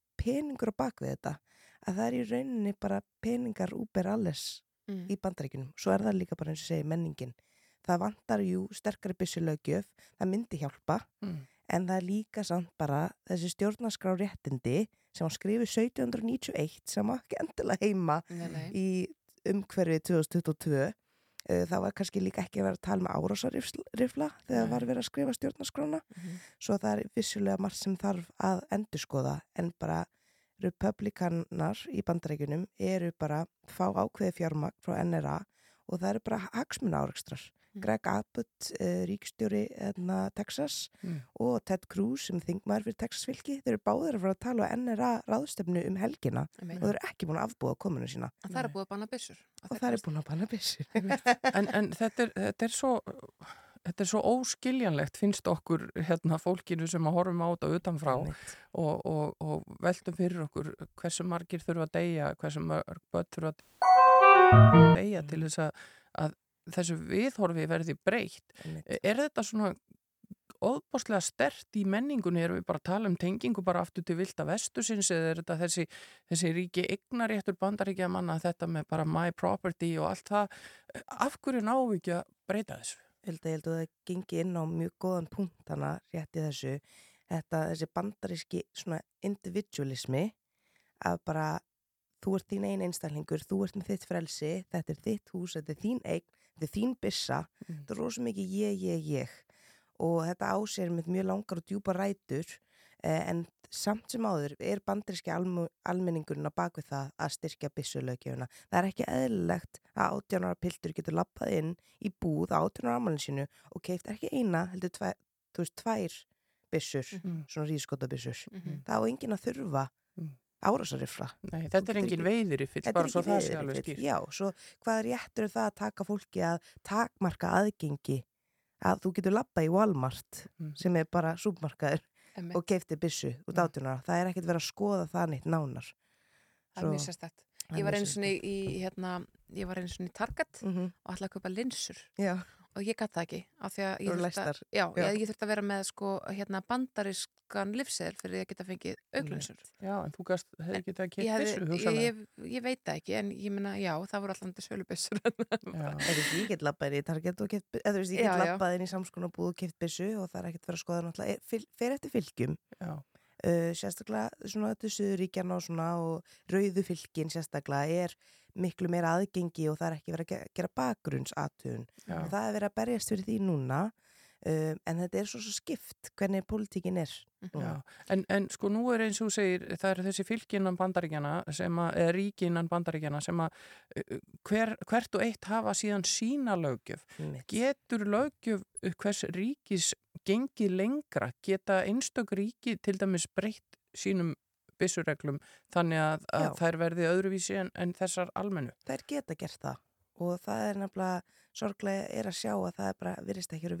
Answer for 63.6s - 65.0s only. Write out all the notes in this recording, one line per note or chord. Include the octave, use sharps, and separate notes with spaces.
F#5 B5 C#6
C5
G4
F#4
A2 D#5
E3 A#4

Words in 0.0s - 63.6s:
peningur á bakvið þetta að það er í rauninni bara peningar úber alles Mm. í bandaríkunum svo er það líka bara eins og segi menningin það vantar jú sterkari byssulögjöf það myndi hjálpa Mm. en það er líka samt bara þessi stjórnarskrá réttindi sem hann skrifið 1791 sem var ekki endilega heima Nei, nei. í umhverfið 2022 Uh, það var kannski líka ekki að vera að tala með árásarifla þegar Nei. var verið að skrifa stjórnarskrána Mhm. svo það er vissulega margt sem þarf að endurskoða en bara republikanar í bandarækjunum eru bara fá ákveði fjármagn frá NRA og það eru bara hagsmuna áreikstrar. Mm. Greg Abbott, uh, ríkstjóri uh, Texas Mm. og Ted Cruz sem þingmaður fyrir Texas fylki, þeir eru báðir að fara að tala á NRA ráðstefnu um helgina Einmitt. og þeir eru ekki búin að afbúða kominu sína. að það er búið að banna byssur Og það er búin að banna byssur. en, en þetta, er, þetta er svo þetta er svo óskiljanlegt finnst okkur hérna fólkinu sem að horfum á þetta utanfrá og, og, og veltum fyrir okkur hversu margir þurfa að deyja hversu mörg börn þurfa að